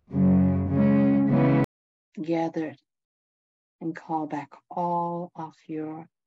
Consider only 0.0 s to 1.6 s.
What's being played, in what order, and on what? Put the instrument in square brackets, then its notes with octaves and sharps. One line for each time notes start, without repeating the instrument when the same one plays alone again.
[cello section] F#2 C#3 F#3
C#3 G#3 C#4
C#3 E3 G#3 B3